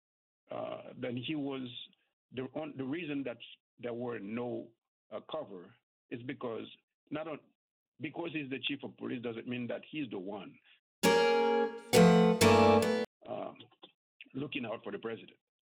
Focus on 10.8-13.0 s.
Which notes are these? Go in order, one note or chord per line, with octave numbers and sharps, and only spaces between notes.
A#3 C#4 G#4 A#4
F3 G#3 A3 B4 F#5
G2 A3 A#3 E4 D5 G#5
B3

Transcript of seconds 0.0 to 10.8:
uh, then he was the on, the reason that there were no uh, cover is because not on, because he's the chief of police doesn't mean that he's the one